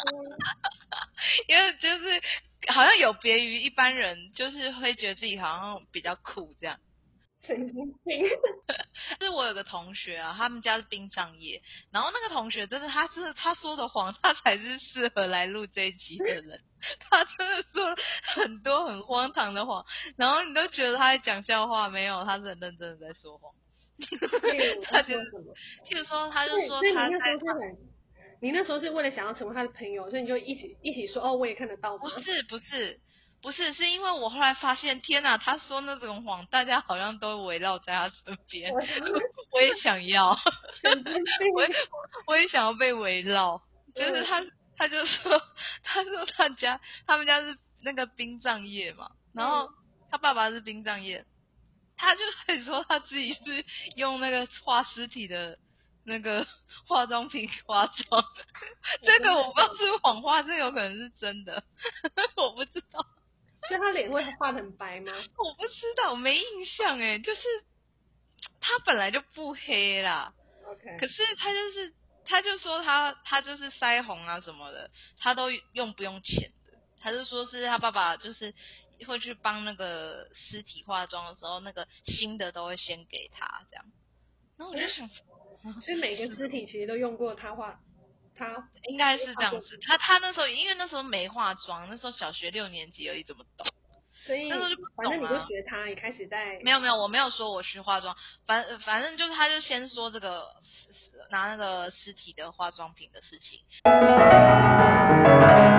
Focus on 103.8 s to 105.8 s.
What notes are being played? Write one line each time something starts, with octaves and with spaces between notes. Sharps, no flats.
B3 E5 G#5
B3
F#5
B1 E5
B2 D#5 F#5
C#2
C#2
F#1
F#1
D#3
C#3 C#5 E5
G#1 E5
D#5 F#5
G#3